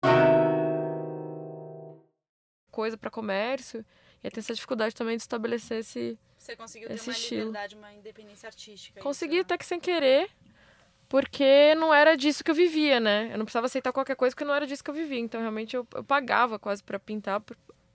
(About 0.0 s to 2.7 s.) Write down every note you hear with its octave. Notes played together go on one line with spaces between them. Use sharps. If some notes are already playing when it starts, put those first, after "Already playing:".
C3 D#3 B3 D#4 E4 F#4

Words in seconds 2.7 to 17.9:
coisa pra comércio. E aí tem essa dificuldade também de estabelecer esse. Você conseguiu ter esse uma estilo. liberdade, uma independência artística. Consegui isso, né? até que sem querer, porque não era disso que eu vivia, né? Eu não precisava aceitar qualquer coisa porque não era disso que eu vivia. Então, realmente, eu, eu pagava quase pra pintar, por-